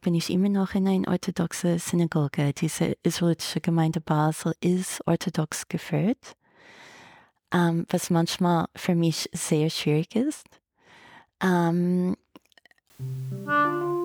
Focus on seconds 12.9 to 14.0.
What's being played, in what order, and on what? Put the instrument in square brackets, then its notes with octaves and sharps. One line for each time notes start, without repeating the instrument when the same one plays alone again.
[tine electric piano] C3
C3
G3
[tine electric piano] D3 [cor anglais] D4
[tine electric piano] F4
F4